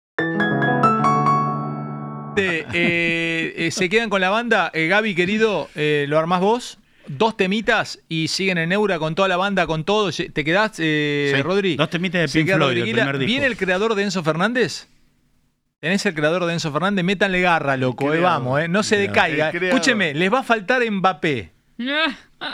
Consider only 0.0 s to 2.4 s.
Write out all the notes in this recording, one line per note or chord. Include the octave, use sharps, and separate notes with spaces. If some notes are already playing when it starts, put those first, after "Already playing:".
E3 A6
G#3
G#6
C#3
G#6
B3
A3 E6
D3 C#6
D3
C#6